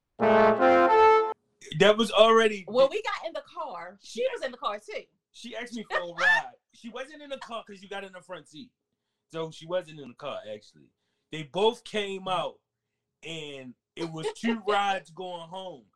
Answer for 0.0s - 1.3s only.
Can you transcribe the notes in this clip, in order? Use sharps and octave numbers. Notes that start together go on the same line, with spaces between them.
A#2 G#3 A3
C4 F4
A4